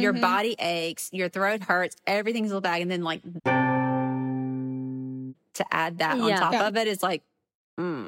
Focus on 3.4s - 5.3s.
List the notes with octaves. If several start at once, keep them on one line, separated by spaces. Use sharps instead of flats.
C3 A4 D5 G5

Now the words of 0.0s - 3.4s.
your body aches, your throat hurts, everything's a little bad. And then like